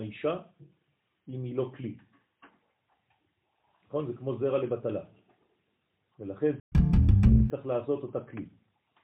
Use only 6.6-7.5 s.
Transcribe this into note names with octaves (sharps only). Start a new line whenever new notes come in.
D3 F3
D#1 D#2
G2
D1 B1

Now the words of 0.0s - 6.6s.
האישה אם היא לא כלי. נכון? זה כמו זרע לבטלה. ולכן